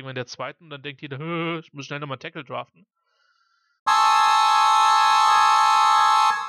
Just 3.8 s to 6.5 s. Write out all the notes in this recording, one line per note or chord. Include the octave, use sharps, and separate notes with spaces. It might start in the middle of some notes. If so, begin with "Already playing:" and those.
G#5 A5 C6 C#6 D#6 E6